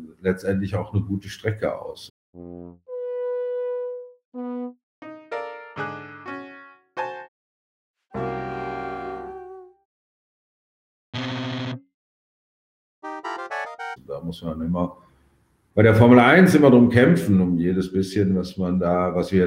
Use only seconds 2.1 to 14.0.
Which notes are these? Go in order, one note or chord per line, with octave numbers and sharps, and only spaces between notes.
F2
B4
B3
D#4
A4 A#4 D5 F5
G#2 D3 G#4 F#6
C#4 F#4
F#4 C5 G#5 A5
C2 F#2 A#3 F#4 G4
B2 C4
D#4 G4
E4 F4 G4 A4 A#5 B5
F4 G4 C5 F5
A4 C#5 D5 E5 F#5 G#5
A#4 D#5 F5
A#4 F#5 G5